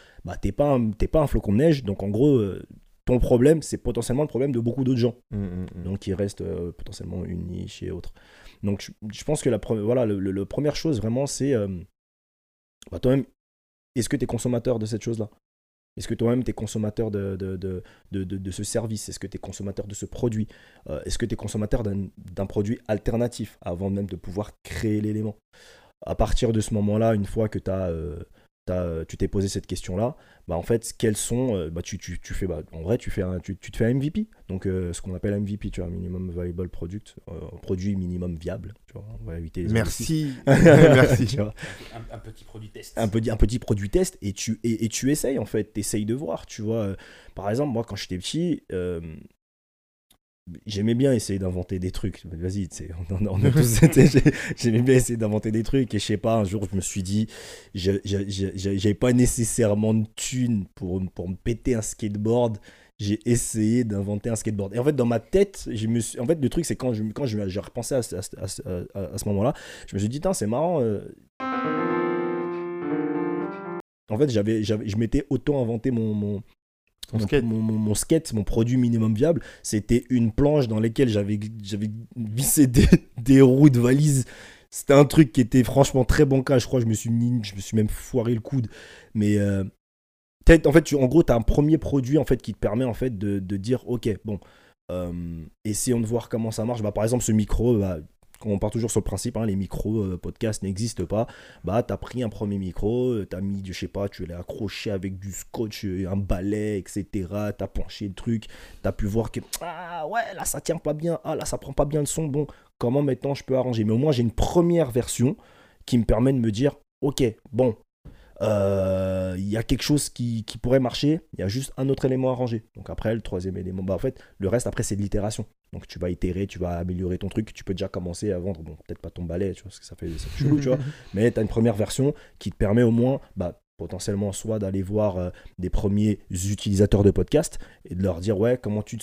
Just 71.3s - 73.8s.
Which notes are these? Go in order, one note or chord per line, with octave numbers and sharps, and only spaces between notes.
C4
B3
D#3
F3
F3
D3
D#3
F3
G3
F3